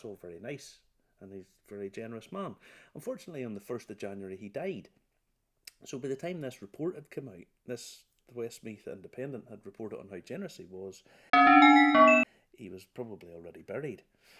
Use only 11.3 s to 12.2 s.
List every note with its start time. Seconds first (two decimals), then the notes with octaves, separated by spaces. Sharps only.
11.33 C#4
11.47 D4
11.62 G#5
11.76 B6
11.95 B3
12.08 E7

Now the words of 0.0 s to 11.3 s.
all very nice, and he's a very generous man. Unfortunately, on the 1st of January, he died. So by the time this report had come out, this the Westmeath Independent had reported on how generous he was,